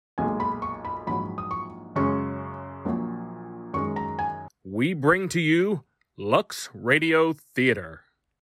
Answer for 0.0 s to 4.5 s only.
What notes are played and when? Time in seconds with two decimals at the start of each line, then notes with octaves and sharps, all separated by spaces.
0.18 B1 A#2 G#3 G#5
0.40 B5
0.62 C#6
0.85 B5
1.07 A#1 G#2 F#3 B5
1.38 D#6
1.51 C#6
1.95 F#2 C#3 G#3 C#4 C#6
2.85 A#1 A#2 F#3
3.74 F#2 D#3 G#3 C#6
3.96 A#5
4.19 G#5